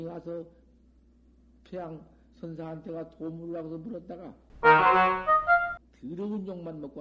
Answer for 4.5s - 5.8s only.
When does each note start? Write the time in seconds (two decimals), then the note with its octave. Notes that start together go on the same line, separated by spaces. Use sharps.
4.64 D#3 A#4
4.78 F#3
4.85 C5
4.92 F#3
5.27 D#5
5.48 F5